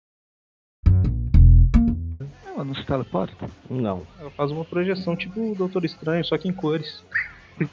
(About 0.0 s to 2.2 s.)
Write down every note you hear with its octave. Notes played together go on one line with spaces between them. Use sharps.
F#2
A#1
E1
A#3
E2